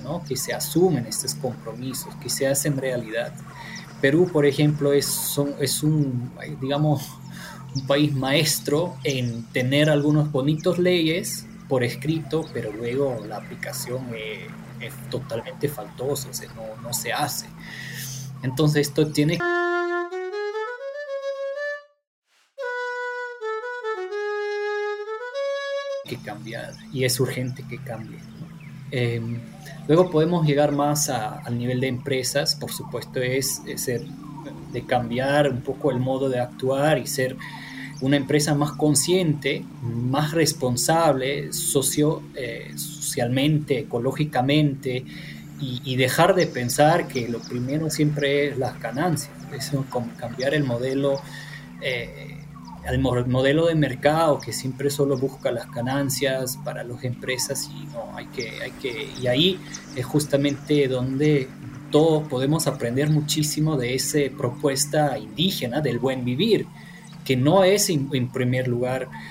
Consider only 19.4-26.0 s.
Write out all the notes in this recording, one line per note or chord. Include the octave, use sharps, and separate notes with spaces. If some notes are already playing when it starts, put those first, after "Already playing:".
Already playing: F4
F#4
G#4
A4
B4
C#5
D5
C#5
C#5
C#5
D5
C#5
B4
A4
B4
A4
F#4
G#4
G#4
A4
B4
C#5
C#5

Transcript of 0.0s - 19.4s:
¿no? que se asumen estos compromisos, que se hacen realidad. Perú, por ejemplo, es, es un, digamos, un país maestro en tener algunos bonitos leyes por escrito, pero luego la aplicación es, es totalmente faltosa, o sea, no, no se hace. Entonces esto tiene